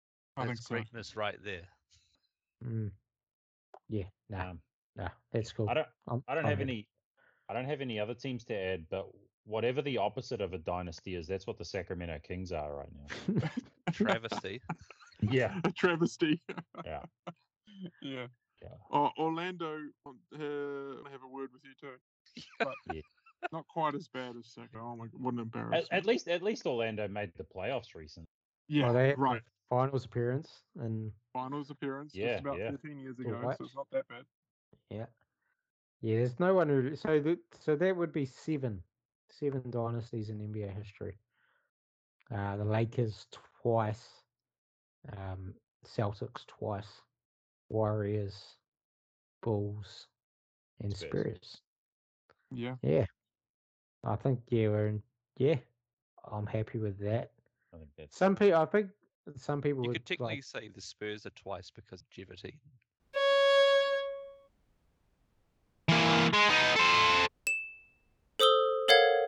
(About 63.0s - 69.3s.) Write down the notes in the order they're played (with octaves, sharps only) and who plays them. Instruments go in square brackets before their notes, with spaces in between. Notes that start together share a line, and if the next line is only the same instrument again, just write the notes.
[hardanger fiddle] C#5
[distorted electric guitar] E3 A#3
G#3
B3 D#4
A4 C5
[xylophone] E7
A4 C5 D#6 E6 G7
A4 A#4 C#5 F5 F#5 G#6